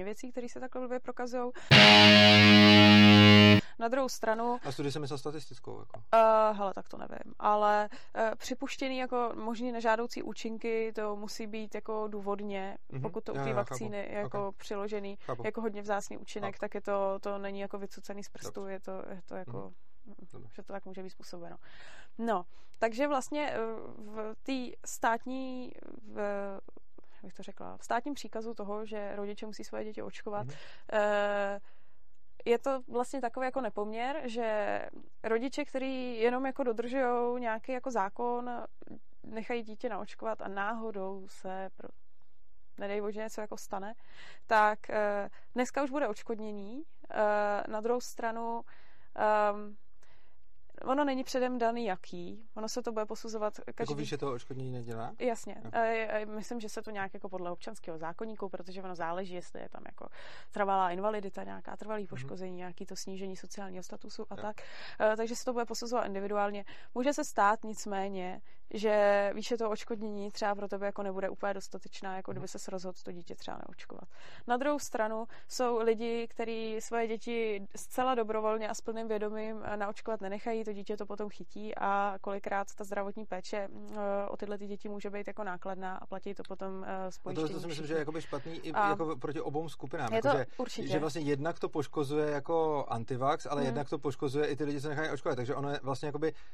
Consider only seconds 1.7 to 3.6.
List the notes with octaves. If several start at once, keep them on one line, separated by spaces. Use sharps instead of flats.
D2 G#2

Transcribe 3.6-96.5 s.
Na druhou stranu... A studie se myslel statistickou, jako? Uh, hele, tak to nevím, ale uh, připuštěný jako možný nežádoucí účinky, to musí být jako důvodně, mm-hmm. pokud to u té vakcíny je jako okay. přiložený chápu. jako hodně vzácný účinek, chápu. tak je to, to není jako vycucený z prstu, je to, je to jako... Mm-hmm že to tak může být způsobeno. No, takže vlastně eh, v té státní v, jak bych to řekla, v státním příkazu toho, že rodiče musí svoje děti očkovat, mm-hmm. je to vlastně takový jako nepoměr, že rodiče, kteří jenom jako dodržují nějaký jako zákon, nechají dítě naočkovat a náhodou se pro nedej bože něco jako stane, tak eh, dneska už bude očkodnění. Na druhou stranu ehm, Ono není předem daný jaký, ono se to bude posuzovat každý... Jako víš, že to očkodnění nedělá? Jasně. No. Myslím, že se to nějak jako podle občanského zákonníku, protože ono záleží, jestli je tam jako trvalá invalidita, nějaká trvalý mhm. poškození, mm-hmm. nějaký to snížení sociálního statusu a jo. tak. E, takže se to bude posuzovat individuálně. Může se stát nicméně, že výše toho očkodnění třeba pro tebe jako nebude úplně dostatečná, jako kdyby se rozhodl to dítě třeba neočkovat. Na druhou stranu jsou lidi, kteří svoje děti zcela dobrovolně a s plným vědomím naočkovat nenechají, to dítě to potom chytí a kolikrát ta zdravotní péče mm, eh, o tyhle ty děti může být jako nákladná a platí to potom spojištění. Eh, a to, to si myslím, že je jakoby špatný i a jako proti obou skupinám. Je to jako, že, určitě. že vlastně jednak to poškozuje jako antivax, ale hmm. jednak to poškozuje i ty lidi, co nechají očkovat. Takže ono je vlastně jakoby